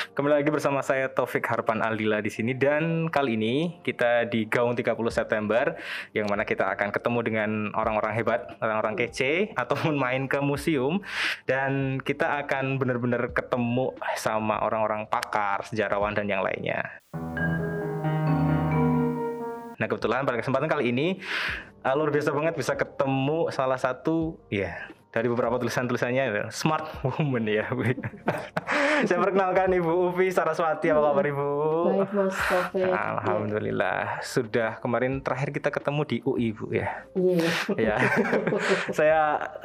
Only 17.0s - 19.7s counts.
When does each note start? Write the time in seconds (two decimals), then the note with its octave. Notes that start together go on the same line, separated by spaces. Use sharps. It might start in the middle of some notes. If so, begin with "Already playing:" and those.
17.14 E2
17.36 F#1 E3
17.59 G#3
17.81 D#3
18.04 D#3
18.27 E2 C#4
18.49 D#3
18.71 B3 A#4
18.94 A#4
19.16 A#4
19.40 A#3